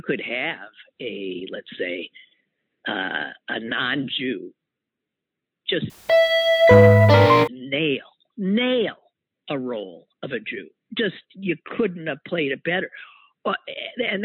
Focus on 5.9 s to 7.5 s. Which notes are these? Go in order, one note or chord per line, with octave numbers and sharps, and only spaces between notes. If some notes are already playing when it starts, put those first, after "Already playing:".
E5
G#2 B4 B6
D4 A#4
C6